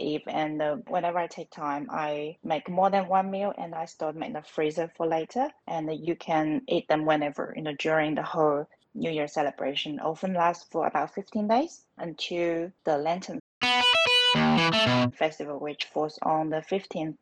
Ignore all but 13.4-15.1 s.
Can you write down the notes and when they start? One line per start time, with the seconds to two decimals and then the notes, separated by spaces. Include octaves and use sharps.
13.63 B3
13.81 B4
13.95 E5
14.07 B4
14.35 D#2
14.58 E3
14.73 A3
14.87 B2